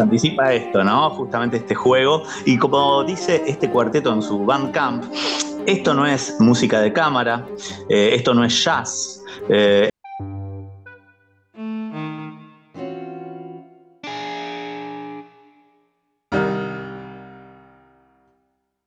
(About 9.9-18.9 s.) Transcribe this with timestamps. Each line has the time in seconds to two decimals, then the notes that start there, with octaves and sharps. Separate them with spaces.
10.04 G5
10.20 G2
10.86 B4
11.55 A3
11.93 D#3
12.74 E3 C4 C#4 F4 F#4
14.04 D4 G#4
16.32 C2 D#3 G3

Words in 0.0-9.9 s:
anticipa esto, ¿no? Justamente este juego. Y como dice este cuarteto en su Bandcamp, esto no es música de cámara, eh, esto no es jazz, eh,